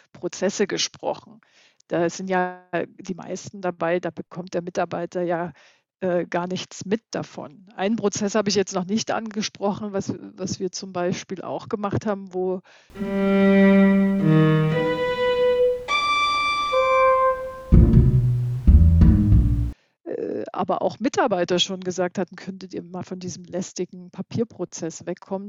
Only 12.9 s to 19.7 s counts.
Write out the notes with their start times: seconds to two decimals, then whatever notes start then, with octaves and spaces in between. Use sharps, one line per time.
13.00 G3
14.22 D#3
14.76 B4
15.89 D6
16.73 C5
17.72 A#1 F4
17.93 B2
18.67 E2
19.01 G#2
19.32 A#1